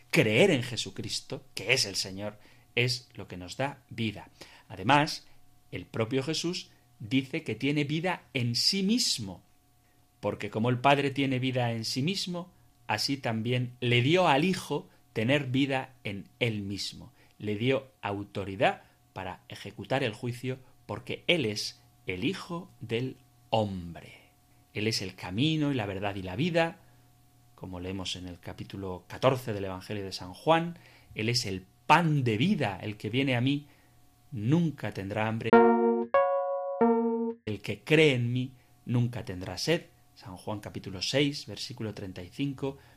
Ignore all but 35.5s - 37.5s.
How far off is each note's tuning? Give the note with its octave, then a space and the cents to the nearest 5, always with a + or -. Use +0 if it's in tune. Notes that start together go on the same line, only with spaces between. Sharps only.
A#3 +0 F#4 -45 A#4 -15
C#5 +0 F#5 -40 B5 +10
A#3 +10 A#4 -40